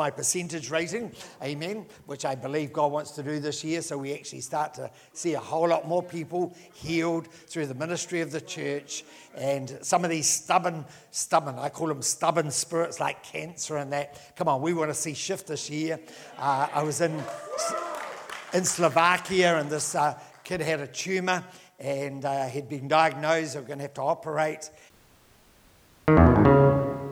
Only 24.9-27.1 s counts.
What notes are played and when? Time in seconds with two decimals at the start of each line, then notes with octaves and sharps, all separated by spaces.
26.08 D#3
26.17 E2
26.27 B2
26.36 G#2
26.45 C#3